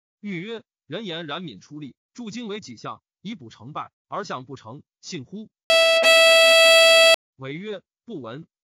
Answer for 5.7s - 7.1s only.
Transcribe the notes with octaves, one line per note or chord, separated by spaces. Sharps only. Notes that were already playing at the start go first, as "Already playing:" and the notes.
Already playing: E5
E5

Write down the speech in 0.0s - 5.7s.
欲曰：“人言冉闵出力，铸经为己相，以补成败，而相不成，信乎？”